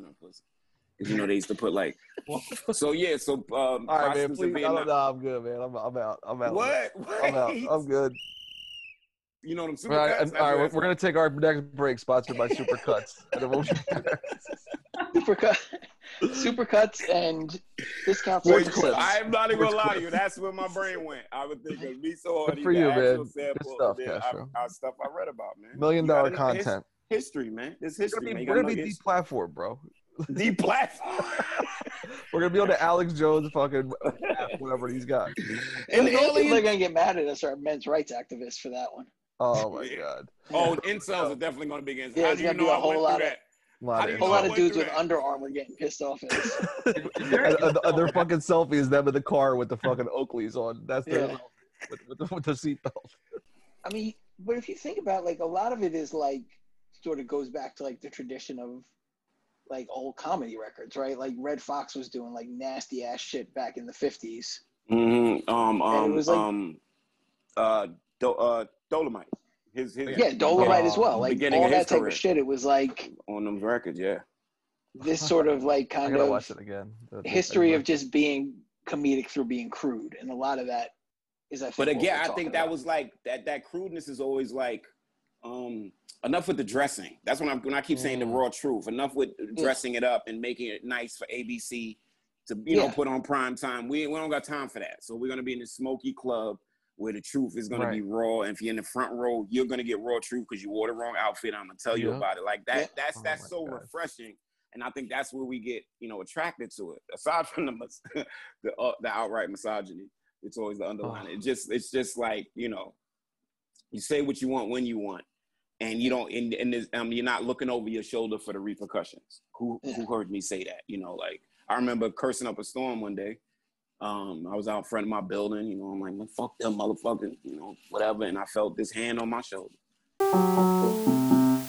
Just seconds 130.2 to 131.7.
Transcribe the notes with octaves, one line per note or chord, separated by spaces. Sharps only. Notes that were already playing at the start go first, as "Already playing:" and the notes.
Already playing: G4
F#3
F#3
A3
C3
C3